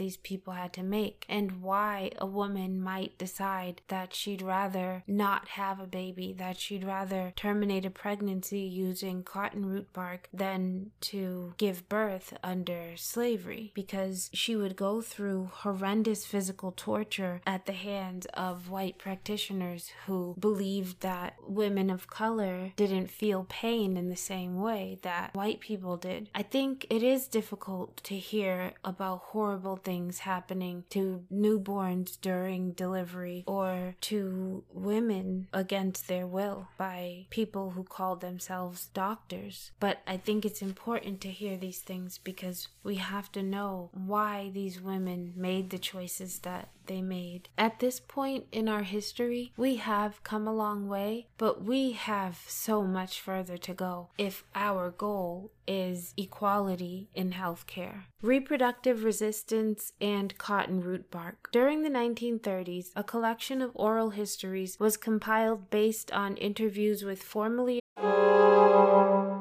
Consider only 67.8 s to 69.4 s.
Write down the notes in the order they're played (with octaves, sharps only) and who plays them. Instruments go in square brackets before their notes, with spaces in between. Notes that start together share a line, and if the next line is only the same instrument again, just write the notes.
[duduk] G3 [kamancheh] G#4 C5